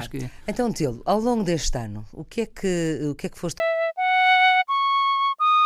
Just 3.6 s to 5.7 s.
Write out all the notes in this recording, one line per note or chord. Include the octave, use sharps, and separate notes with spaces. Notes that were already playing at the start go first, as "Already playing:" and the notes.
Already playing: E5
F#5
C#6
D#6